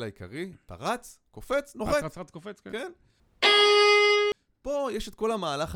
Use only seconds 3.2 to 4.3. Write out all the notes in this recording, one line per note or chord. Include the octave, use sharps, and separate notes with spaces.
G#4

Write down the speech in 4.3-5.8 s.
פה יש את כל המהלך